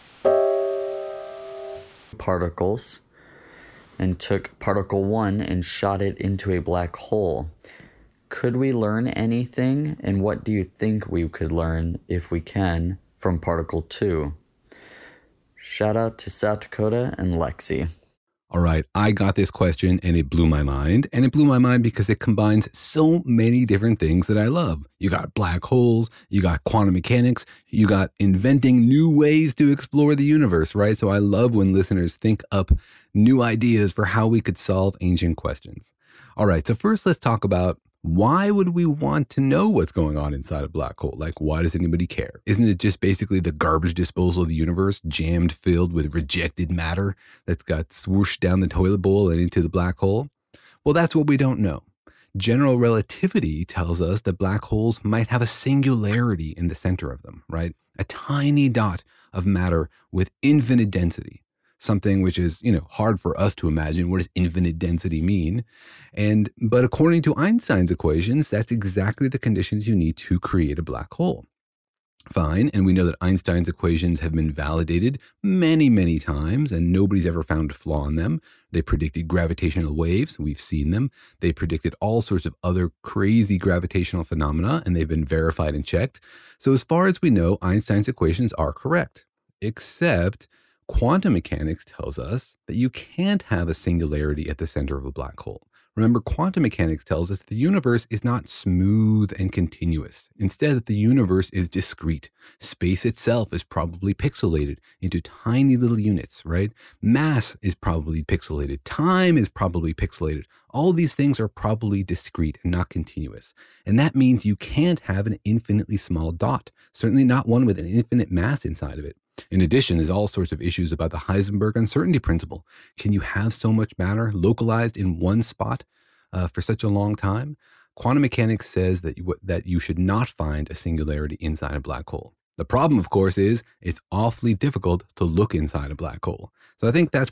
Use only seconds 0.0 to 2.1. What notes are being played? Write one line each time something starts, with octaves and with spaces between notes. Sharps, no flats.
G4 C#5 D#5 E5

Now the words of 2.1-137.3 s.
particles and took particle 1 and shot it into a black hole? Could we learn anything and what do you think we could learn if we can from particle 2? Shout out to South Dakota and Lexi. All right, I got this question and it blew my mind. And it blew my mind because it combines so many different things that I love. You got black holes, you got quantum mechanics, you got inventing new ways to explore the universe, right? So I love when listeners think up new ideas for how we could solve ancient questions. All right, so first let's talk about why would we want to know what's going on inside a black hole? Like, why does anybody care? Isn't it just basically the garbage disposal of the universe, jammed filled with rejected matter that's got swooshed down the toilet bowl and into the black hole? Well, that's what we don't know. General relativity tells us that black holes might have a singularity in the center of them, right? A tiny dot of matter with infinite density something which is, you know, hard for us to imagine. What does infinite density mean? And, but according to Einstein's equations, that's exactly the conditions you need to create a black hole. Fine. And we know that Einstein's equations have been validated many, many times, and nobody's ever found a flaw in them. They predicted gravitational waves. We've seen them. They predicted all sorts of other crazy gravitational phenomena, and they've been verified and checked. So, as far as we know, Einstein's equations are correct, except Quantum mechanics tells us that you can't have a singularity at the center of a black hole. Remember, quantum mechanics tells us the universe is not smooth and continuous. Instead, that the universe is discrete. Space itself is probably pixelated into tiny little units, right? Mass is probably pixelated. Time is probably pixelated. All these things are probably discrete and not continuous. And that means you can't have an infinitely small dot, certainly not one with an infinite mass inside of it. In addition, there's all sorts of issues about the Heisenberg uncertainty principle. Can you have so much matter localized in one spot uh, for such a long time? Quantum mechanics says that you, that you should not find a singularity inside a black hole. The problem, of course, is it's awfully difficult to look inside a black hole. So I think that's